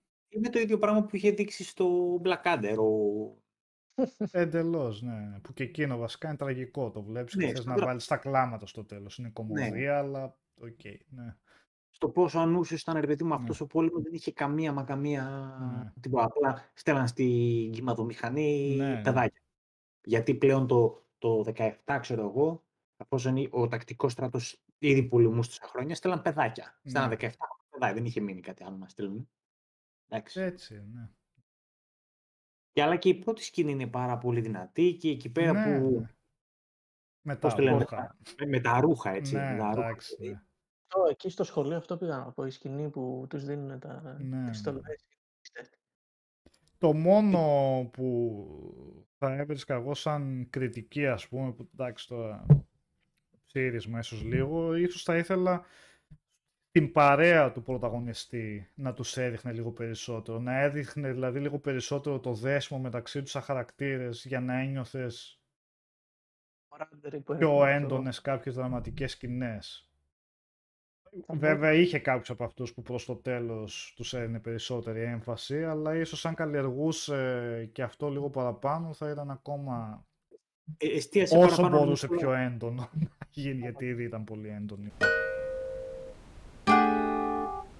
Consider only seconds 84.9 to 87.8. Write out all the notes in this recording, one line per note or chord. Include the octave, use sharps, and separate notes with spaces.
A#4 C5 D#5 F#6
A3 D4 G4 G#4 F#5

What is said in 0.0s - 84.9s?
Είναι το ίδιο πράγμα που είχε δείξει στο Blackadder. Ο... Εντελώς, ναι. Που και εκείνο βασικά είναι τραγικό. Το βλέπεις Ναι, και θες στο να δρα- βάλεις τα κλάματα στο τέλος. Είναι κωμωδία, αλλά οκ. ναι. Στο πόσο ανούσιος ήταν, ρε παιδί μου, Ναι. αυτός ο πόλεμος δεν είχε καμία μα καμία. Ναι. Τίποτα. Απλά στέλναν στην κυματομηχανή Ναι, ναι. παιδάκια. Γιατί πλέον το, το 17, ξέρω εγώ, αφόσον ο τακτικός στρατός ήδη πολεμούσε τόσα χρόνια, στέλναν παιδάκια. Ναι. Στέλναν 17 παιδάκια, δεν είχε μείνει κάτι άλλο να στείλουν. Εντάξει. Έτσι, ναι. Και αλλά και η πρώτη σκηνή είναι πάρα πολύ δυνατή και εκεί πέρα ναι, που. ναι. Με τα Πώς το λένε, ρούχα. με, με τα ρούχα, έτσι. Ναι, με τα ρούχα. εντάξει, ναι. Αυτό, εκεί στο σχολείο αυτό πήγα να πω, η σκηνή που τους δίνουν τα Ναι, πιστολές. Το μόνο που θα έβρισκα εγώ σαν κριτική, ας πούμε, που εντάξει τώρα ψήρισμα ίσως λίγο, ίσως θα ήθελα την παρέα του πρωταγωνιστή να τους έδειχνε λίγο περισσότερο. Να έδειχνε δηλαδή λίγο περισσότερο το δέσιμο μεταξύ τους σαν χαρακτήρες για να ένιωθες πιο έντονες κάποιες δραματικές σκηνές. Θα Βέβαια είχε κάποιους από αυτούς που προς το τέλος τους έδινε περισσότερη έμφαση, αλλά ίσως αν καλλιεργούσε και αυτό λίγο παραπάνω θα ήταν ακόμα Ε, εστίασε όσο παραπάνω μπορούσε νομίζω, πιο έντονο να γίνει, γιατί ήδη ήταν πολύ έντονη